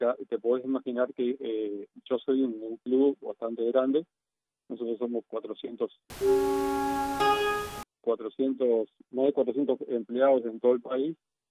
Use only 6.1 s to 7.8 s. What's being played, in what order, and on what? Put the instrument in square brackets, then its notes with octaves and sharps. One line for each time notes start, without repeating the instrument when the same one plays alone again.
[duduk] C#4 [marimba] G4
[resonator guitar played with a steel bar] G#4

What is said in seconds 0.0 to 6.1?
te puedes imaginar que eh, yo soy un, club bastante grande. Nosotros somos 400,